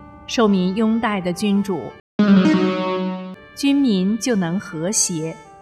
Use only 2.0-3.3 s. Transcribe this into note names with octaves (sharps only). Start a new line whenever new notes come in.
G#3
G3
F#3
D#4
F#3